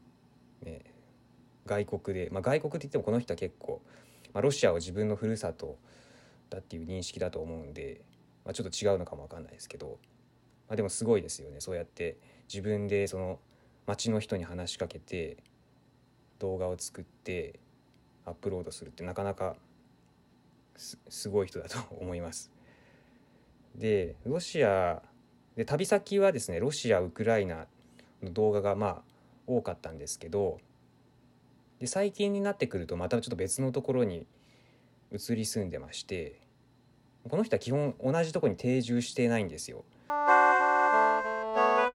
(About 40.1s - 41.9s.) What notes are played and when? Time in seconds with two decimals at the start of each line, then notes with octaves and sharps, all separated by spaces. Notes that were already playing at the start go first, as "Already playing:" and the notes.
Already playing: D4
40.27 F#4 C5
40.59 D4
40.92 A3
41.24 A3
41.55 B3 C#5
41.77 B4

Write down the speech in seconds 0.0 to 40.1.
ね。外国で、まあ、外国って言ってもこの人は結構、まあ、ロシアを自分のふるさとだっていう認識だと思うんで、まあ、ちょっと違うのかもわかんないですけど、まあ、でもすごいですよね。そうやって自分でその町の人に話しかけて動画を作ってアップロードするってなかなかすごい人だと思います。でロシアで旅先はですねロシアウクライナの動画がまあ多かったんですけどで最近になってくるとまたちょっと別のところに移り住んでましてこの人は基本同じとこに定住してないんですよ。